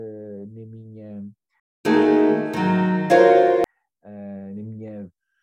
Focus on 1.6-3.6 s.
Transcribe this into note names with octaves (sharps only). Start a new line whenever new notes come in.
D#3 A3 A#3 D#4 F#4 G#4
D#3 F#3
F4 F#4 A#4 C5 C#5 F5